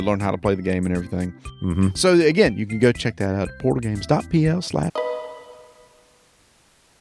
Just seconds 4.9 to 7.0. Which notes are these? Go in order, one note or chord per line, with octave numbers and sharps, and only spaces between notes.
B4 D#5